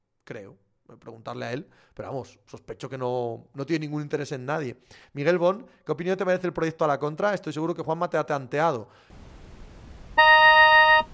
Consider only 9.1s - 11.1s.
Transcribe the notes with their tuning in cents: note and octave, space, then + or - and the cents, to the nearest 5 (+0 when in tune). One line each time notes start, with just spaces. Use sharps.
D#5 +0 A#5 -5